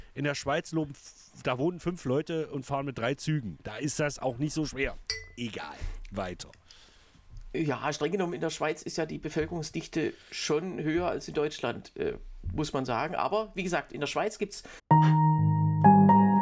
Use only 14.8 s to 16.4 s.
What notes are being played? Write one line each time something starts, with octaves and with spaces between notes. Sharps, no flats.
D#3 A#5
G#2
G3 G#5
A#5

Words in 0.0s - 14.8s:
In der Schweiz loben, da wohnen fünf Leute und fahren mit drei Zügen. Da ist das auch nicht so schwer. Egal. Weiter. Ja, streng genommen in der Schweiz ist ja die Bevölkerungsdichte schon höher als in Deutschland, äh, muss man sagen. Aber wie gesagt, in der Schweiz gibt es